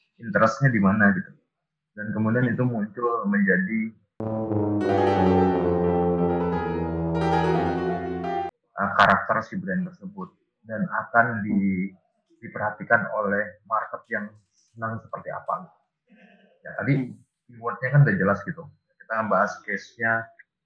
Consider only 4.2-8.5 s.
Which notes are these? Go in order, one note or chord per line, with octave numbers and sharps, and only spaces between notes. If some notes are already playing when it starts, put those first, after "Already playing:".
Already playing: A2
G#2
G2 F#4
F4 G4
F#4 G#4
G4 A4
F#2 F#4 G#4
G4 A4
G4 A4
F2 F#4
G4 A4
F2 G4 A4
G#4 A#4
A4 B4
E2 G#4 A#4
A#4
G4 A4
G#4 A#4
F#4 G#4
F2 F4 G4
F#4
F#4
F2 F4
F#4
F4 G4